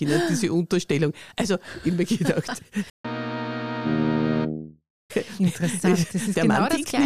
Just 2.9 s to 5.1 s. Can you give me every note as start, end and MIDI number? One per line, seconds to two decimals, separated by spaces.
3.04 4.44 47
3.04 4.44 58
3.04 4.44 63
3.85 4.70 39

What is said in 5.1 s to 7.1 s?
Interessant, das ist der genau Mann das tickt Gleiche.